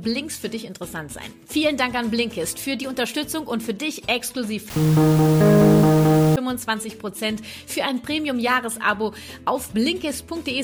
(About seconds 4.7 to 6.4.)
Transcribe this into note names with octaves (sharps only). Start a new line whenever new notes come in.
D#3
D#3
D#3
G#3
D#3
D#3
D#3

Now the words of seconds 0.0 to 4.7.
Blinks für dich interessant sein. Vielen Dank an Blinkist für die Unterstützung und für dich exklusiv